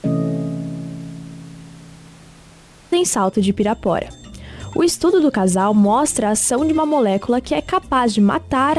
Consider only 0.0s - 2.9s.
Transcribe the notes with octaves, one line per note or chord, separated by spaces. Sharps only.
C3 E3 A3 C#4 D#5